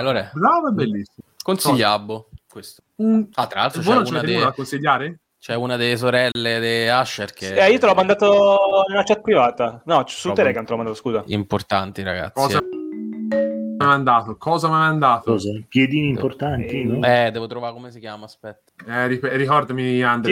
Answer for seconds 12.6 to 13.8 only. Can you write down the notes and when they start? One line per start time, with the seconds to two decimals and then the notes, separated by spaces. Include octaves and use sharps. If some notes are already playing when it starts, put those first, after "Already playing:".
Already playing: F#4
12.73 D#4
12.92 A3
13.13 A3
13.32 D#4 C#5
13.51 A3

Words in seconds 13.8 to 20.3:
mi ha mandato? Cosa mi ha mandato? Cosa? Piedini importanti, Eh, no? Eh, devo trovare come si chiama, aspetta. Eh, ricordami, Andre.